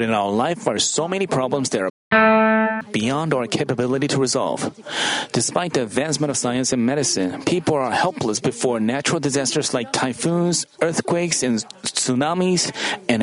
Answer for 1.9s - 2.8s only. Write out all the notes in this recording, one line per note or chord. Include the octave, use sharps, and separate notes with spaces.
A3